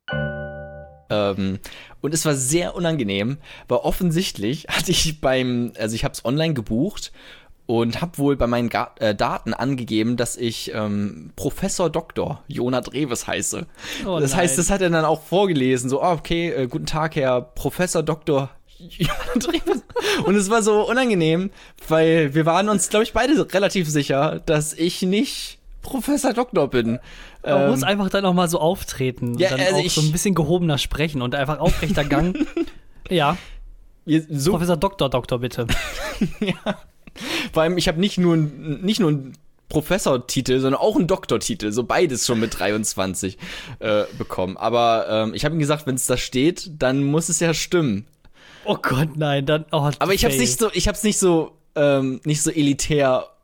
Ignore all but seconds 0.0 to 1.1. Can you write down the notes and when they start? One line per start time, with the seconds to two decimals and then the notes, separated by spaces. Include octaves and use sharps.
0.08 D2 C5 D5 G5 F#6